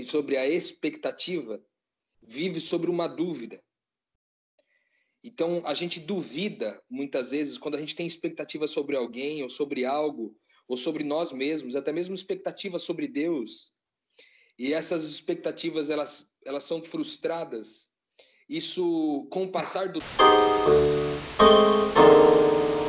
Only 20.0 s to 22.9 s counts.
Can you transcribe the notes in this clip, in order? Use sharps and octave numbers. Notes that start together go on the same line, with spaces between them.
B3 D#4 G4 G#4 C5 G5
D2
G#3 A3 C4 D#5 G5 C#6
E2 D3 D#3 A#3 C4 A4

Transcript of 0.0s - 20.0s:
sobre a expectativa vive sobre uma dúvida. Então, a gente duvida muitas vezes quando a gente tem expectativa sobre alguém ou sobre algo, ou sobre nós mesmos, até mesmo expectativas sobre Deus. E essas expectativas elas, elas são frustradas. Isso, com o passar do